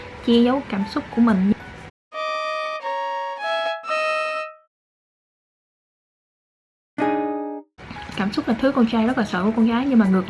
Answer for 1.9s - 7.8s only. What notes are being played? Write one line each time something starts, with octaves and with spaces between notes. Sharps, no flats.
D#5 D6
C#5 A#5
E5 G#5
D#5 E6
D4 D#4 G#4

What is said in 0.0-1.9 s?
che giấu cảm xúc của mình